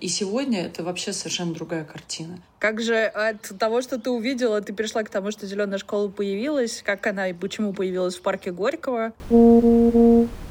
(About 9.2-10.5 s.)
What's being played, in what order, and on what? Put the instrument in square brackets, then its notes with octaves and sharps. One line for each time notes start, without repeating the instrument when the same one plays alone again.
[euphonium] A#3
A#3
A#3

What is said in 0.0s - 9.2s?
И сегодня это вообще совершенно другая картина. Как же от того, что ты увидела, ты перешла к тому, что зеленая школа появилась? Как она и почему появилась в парке Горького?